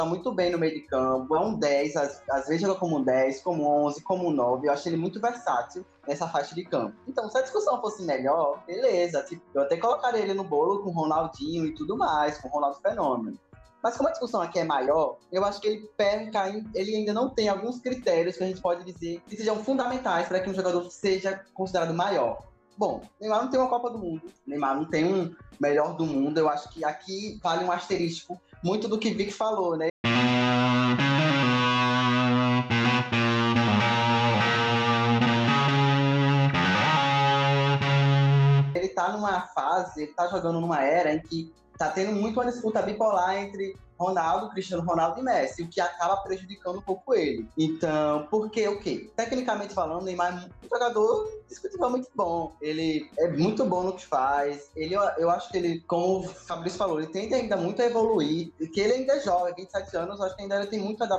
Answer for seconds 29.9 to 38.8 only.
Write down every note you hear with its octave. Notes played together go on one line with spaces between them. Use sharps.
A#2
B2
C#3
D#3
C#3
B2
A#2
B2
A#2
A#2
G#2
A#2
G#2
A#2
B2
A#2
C#3
C#3
F2
F#2
G#2
D#3
C#3
C#3